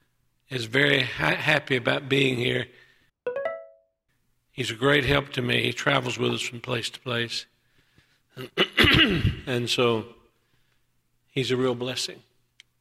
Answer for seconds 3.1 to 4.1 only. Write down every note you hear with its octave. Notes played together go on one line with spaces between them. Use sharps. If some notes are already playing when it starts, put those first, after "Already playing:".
B4
C#5
E5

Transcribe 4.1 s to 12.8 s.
He's a great help to me. He travels with us from place to place. and so he's a real blessing.